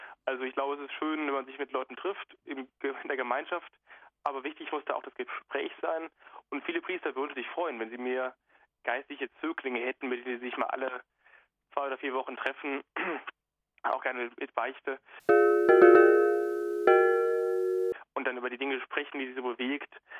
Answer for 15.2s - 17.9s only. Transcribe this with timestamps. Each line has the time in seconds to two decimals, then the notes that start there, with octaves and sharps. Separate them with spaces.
15.29 F4 G#4
15.69 F#4 A#4
15.82 F4 G#4
15.95 F4 G#4
16.87 F#4 A#4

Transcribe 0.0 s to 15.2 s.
Also ich glaube, es ist schön, wenn man sich mit Leuten trifft, in der Gemeinschaft, aber wichtig muss da auch das Gespräch sein. Und viele Priester würden sich freuen, wenn sie mir geistliche Zöglinge hätten, mit denen sie sich mal alle zwei oder vier Wochen treffen, auch gerne mit Beichte